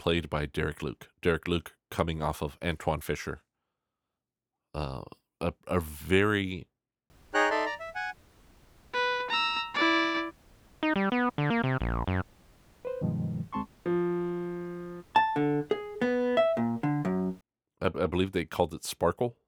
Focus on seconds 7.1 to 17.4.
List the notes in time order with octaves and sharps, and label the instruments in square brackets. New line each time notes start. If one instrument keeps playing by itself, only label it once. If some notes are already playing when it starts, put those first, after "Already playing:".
[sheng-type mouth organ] D#4 G#4 C#5 G5 A#5 F#6
D#4 A4 D5 E5 C6
D5 A#5
E5
F#5 G#5
[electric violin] B4
A#5 E6
E4 D5
[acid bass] D#4
G3
B3
D3
A#3
C3
A#1
F#2
[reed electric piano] B4 C5
G2 B2 D#3 F3 G#3
D2 G#3 C4 A5 C6 C#6
[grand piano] F3
[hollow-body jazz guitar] A5
D3
G#4
B3
E5
A#2
D3
F#2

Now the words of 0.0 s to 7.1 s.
Played by Derek Luke. Derek Luke coming off of Antwone Fisher. Uh, a, a very,